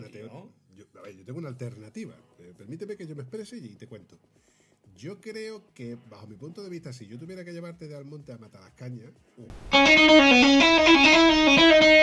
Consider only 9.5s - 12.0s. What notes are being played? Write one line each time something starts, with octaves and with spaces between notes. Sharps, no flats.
C#4
D#4
D#4
D#4
C#4
B3
C#4
E4
D#4
E4
C#4
D#4
E4
D#4
C#4
E4
D#4
D#4